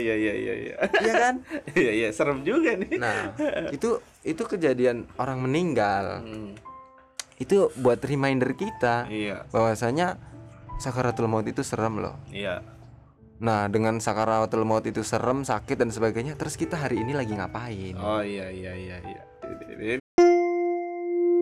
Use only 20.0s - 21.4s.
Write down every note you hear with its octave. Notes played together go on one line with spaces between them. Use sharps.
F4